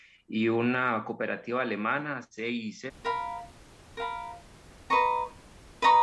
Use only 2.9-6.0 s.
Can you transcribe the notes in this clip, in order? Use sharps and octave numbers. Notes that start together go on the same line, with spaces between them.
A#4 F5 B5
A#4 F5 B5
B4 D#5 A#5 C#6
B4 D#5 A#5 C#6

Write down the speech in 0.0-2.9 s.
y una cooperativa alemana, CIZ,